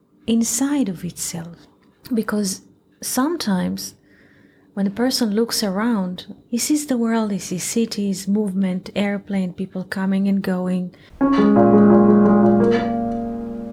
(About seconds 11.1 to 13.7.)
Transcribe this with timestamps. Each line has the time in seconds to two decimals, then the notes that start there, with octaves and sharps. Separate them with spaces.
11.21 C#4
11.38 G#3
11.56 A#2
11.73 G#3
11.90 A#2
12.08 G#3
12.25 G#3
12.42 A#2
12.60 A#3
12.77 A#3